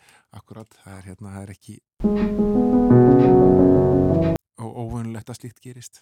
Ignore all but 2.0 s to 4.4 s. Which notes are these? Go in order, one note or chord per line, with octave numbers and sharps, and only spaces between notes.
G#3
G#3
G#3
B3
B3
B2
C#3
F#3
F#2
F#2
C#3
F#2
E3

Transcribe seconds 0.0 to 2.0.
Akkurat, það er hérna, það er ekki